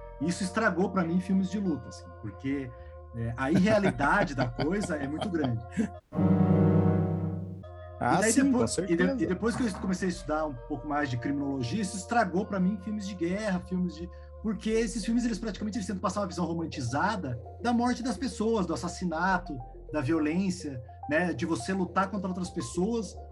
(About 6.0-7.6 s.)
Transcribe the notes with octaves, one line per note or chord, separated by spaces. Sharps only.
G2 D#3 E3 F#3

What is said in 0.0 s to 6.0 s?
e isso estragou para mim filmes de luta, assim, porque é, a irrealidade da coisa é muito grande.